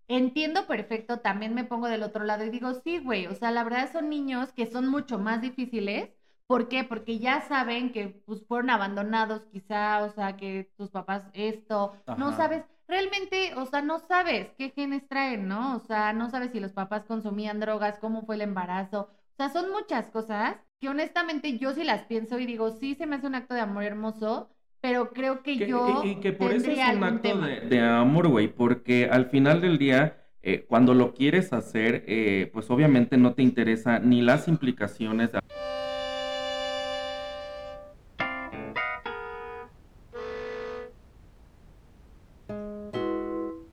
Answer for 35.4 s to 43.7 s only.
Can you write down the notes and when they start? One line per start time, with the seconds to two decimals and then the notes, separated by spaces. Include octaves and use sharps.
35.53 C4 D5
38.20 C4 E4 D5 F5
38.52 C#2 A2
38.76 B4 D#5 F5 F#5
39.06 B3 G#4 A#4
40.15 A3 B3
42.49 G#3
42.93 G#3 E4 F#4 B4 C6